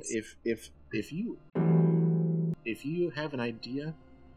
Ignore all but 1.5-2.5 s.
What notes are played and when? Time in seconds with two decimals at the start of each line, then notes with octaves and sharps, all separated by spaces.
1.55 E3 F#3 G3 A3 C4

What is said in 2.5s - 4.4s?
if you have an idea,